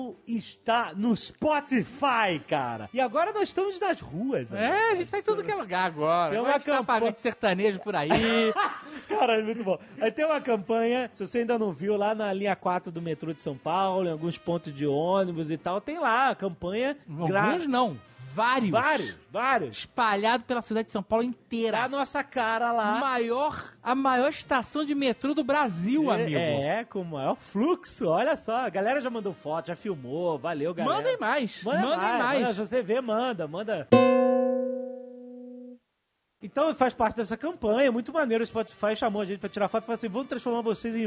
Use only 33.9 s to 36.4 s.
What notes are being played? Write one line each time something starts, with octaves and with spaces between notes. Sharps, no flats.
B3 C5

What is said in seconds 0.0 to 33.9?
está no Spotify, cara. E agora nós estamos nas ruas. É, a gente tá em tudo que é lugar agora. Tem uma tá campanha- de sertanejo por aí. Cara, é muito bom. Aí tem uma campanha, se você ainda não viu, lá na linha 4 do metrô de São Paulo, em alguns pontos de ônibus e tal, tem lá a campanha. gra- Alguns não, vários. Vários, vários. Espalhado pela cidade de São Paulo Tá inteira. a nossa cara lá. maior, a maior estação de metrô do Brasil, amigo. É, com o maior fluxo. Olha só, a galera já mandou foto, já filmou, valeu, galera. Mandem mais, Manda mandem mais. mais. Manda, você vê, manda, manda.